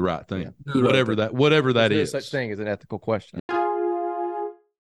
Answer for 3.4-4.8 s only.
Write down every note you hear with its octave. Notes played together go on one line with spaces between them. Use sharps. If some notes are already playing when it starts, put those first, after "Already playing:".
F4 G#4